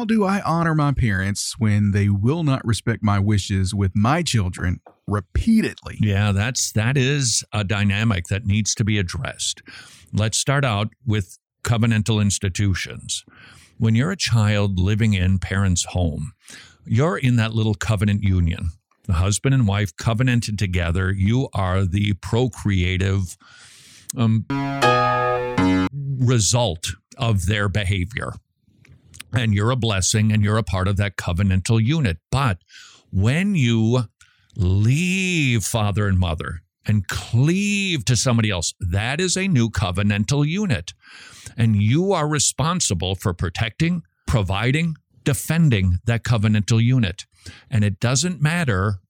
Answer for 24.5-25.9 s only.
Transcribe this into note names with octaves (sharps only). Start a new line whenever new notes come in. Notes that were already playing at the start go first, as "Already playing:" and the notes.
Already playing: C#3
B2 F#4 D#5 G#5
F#2